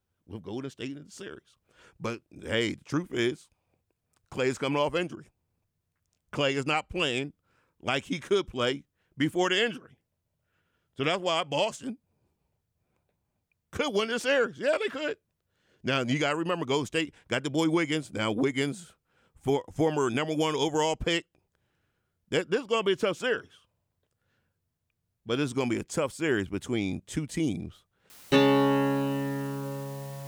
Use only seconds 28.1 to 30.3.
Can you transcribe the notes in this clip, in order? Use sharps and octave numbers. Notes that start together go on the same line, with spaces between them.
C#3 G#3 C#5 A5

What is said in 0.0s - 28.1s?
with Golden State in the series. But hey, the truth is, Clay is coming off injury. Clay is not playing like he could play before the injury. So that's why Boston could win this series. Yeah, they could. Now you got to remember, Golden State got the boy Wiggins. Now Wiggins, for, former number one overall pick, this is going to be a tough series. But this is going to be a tough series between two teams